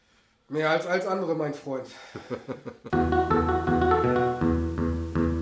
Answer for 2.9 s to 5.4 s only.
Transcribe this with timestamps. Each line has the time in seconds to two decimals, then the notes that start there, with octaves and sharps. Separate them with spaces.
2.93 E2 F#4
3.12 F#4
3.30 E2 A4
3.49 F#4
3.67 E2 F#4
3.82 F#4
3.91 A4
4.04 B2
4.16 F#4
4.41 E2
4.78 E2
5.15 E2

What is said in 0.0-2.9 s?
Mehr als als andere, mein Freund.